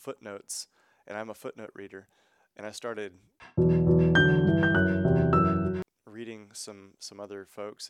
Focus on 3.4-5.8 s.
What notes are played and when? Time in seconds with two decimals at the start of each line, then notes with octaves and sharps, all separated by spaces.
3.57 E2 B2 F#3
3.87 E2 B2 F#3
4.15 E2 D3 F#3 G6
4.45 G2 E3
4.63 G6
4.74 F#2 E3 F#6
5.04 E2 C3 F#3
5.32 F#2 E3 E6
5.64 F#3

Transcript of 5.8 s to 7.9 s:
reading some some other folks,